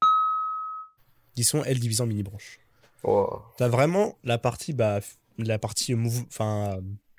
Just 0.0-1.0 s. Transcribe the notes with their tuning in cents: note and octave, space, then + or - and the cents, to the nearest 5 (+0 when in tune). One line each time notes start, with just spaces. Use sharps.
D#6 +45